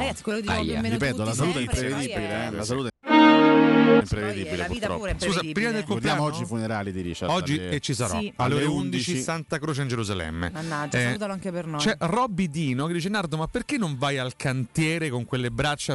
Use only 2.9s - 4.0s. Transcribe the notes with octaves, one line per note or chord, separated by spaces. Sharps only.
D#3 A#3 C#4 D#4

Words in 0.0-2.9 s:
Ragazzi, quello o meno Ripeto, tutti la salute è sempre, è- eh, la salute è